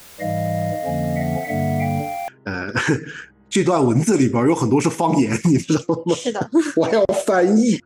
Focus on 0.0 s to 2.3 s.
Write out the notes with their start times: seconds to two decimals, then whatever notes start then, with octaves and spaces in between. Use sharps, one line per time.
0.20 G#2 E3 G3 D#5 F5
0.84 F2 D3 F3 A#3 C#4
1.16 E5 F#5
1.48 G2 D3 G3 A#3 E5 F#5
1.80 F5 G5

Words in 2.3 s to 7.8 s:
呃。这段文字里边有很多是方言，你知道吗？是的， 我还要翻译。